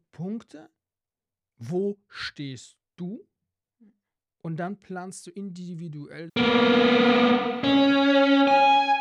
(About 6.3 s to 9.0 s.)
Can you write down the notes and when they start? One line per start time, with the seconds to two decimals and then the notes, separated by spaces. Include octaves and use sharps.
6.37 A#3 B3
7.64 C#4
8.48 G#5